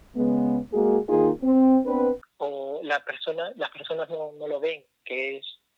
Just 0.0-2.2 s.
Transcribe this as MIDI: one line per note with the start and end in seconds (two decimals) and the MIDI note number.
0.15 0.57 49
0.15 0.57 56
0.15 0.57 59
0.73 0.98 56
0.73 0.98 58
0.73 0.98 66
0.73 0.98 68
1.08 1.29 51
1.08 1.29 58
1.08 1.29 63
1.08 1.29 65
1.08 1.29 68
1.42 1.77 60
1.85 2.10 59
1.85 2.10 60
1.85 2.10 62
1.85 2.10 71